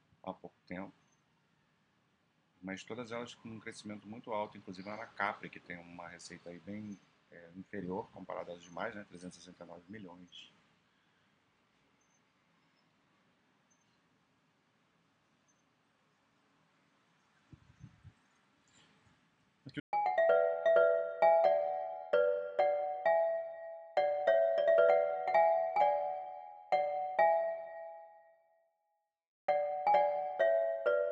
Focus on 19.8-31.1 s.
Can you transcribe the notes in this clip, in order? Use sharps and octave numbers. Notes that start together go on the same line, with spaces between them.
G#5
F#5
E5
B4 D5
E5
B4 D5
E5 G#5
D5 F#5
B4 D5
D5 F#5
E5 G#5
D5 F#5
C#5 E5
D5
E5
B4 D5
D5 F#5
F#5
E5 G#5
G#5
D5 F#5
D5 F#5
E5 G#5
D5 F#5
G#5
D5 F#5
C#5 E5
B4 D5